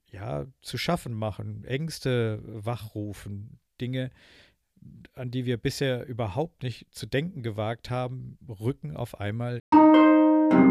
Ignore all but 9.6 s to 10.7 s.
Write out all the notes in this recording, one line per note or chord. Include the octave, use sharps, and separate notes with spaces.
D#4 A#5
C5
C2 F#2 C3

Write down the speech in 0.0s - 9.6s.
ja, zu schaffen machen, Ängste wachrufen, Dinge, an die wir bisher überhaupt nicht zu denken gewagt haben, rücken auf einmal